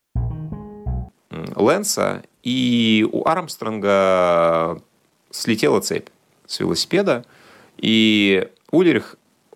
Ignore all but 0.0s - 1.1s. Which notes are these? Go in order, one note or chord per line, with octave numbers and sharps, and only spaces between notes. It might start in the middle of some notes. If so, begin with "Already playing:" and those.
A#1
D#3
G#3
B1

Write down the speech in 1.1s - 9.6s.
Лэнса, и у Армстронга слетела цепь с велосипеда, и Улерих